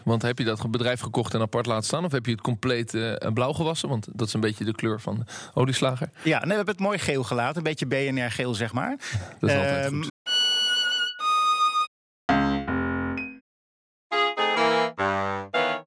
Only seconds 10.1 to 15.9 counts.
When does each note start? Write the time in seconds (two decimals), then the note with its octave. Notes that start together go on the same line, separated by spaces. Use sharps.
10.28 F#6
11.21 D#6
12.29 C#2
12.68 F1
13.18 D#7
14.11 C#4 F4 G#4
14.36 A3 C4 D#4 G#4
14.56 E3 A#3
14.98 G2
15.53 D#3 E3 B3 C#5 F5